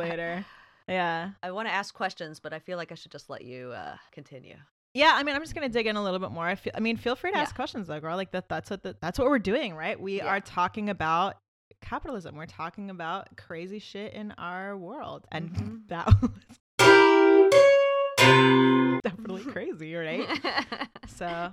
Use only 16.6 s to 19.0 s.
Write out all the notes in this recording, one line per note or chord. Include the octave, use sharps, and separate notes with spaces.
E4 G4 A#4
C#5
C3 F4 B4 A#5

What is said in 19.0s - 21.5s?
definitely crazy, right? So